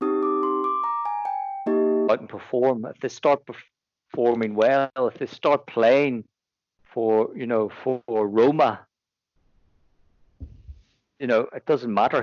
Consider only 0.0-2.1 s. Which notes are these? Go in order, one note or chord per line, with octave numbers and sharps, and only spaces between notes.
C4 D#4 G4 D#6
D6
C6
D6
A#5
G#5
G5
A#3 D#4 G4 D#5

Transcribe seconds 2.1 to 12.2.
out and perform. If they start performing well, if they start playing for, you know, for, Roma, you know, it doesn't matter